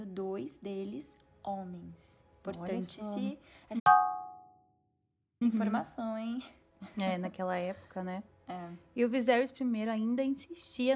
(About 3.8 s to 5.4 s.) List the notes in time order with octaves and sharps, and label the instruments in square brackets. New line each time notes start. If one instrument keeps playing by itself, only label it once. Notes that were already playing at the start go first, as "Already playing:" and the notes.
[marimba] F#5 G#5 C#6 D#6 G6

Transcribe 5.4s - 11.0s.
uhum. informação, hein? É, naquela época, né? É. E o Viserys I ainda insistia